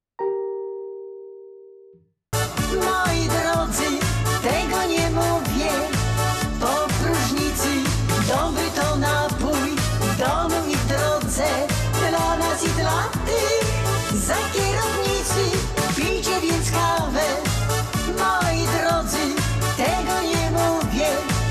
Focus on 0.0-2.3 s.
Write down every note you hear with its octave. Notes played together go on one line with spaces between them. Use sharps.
G4 A#4 A#5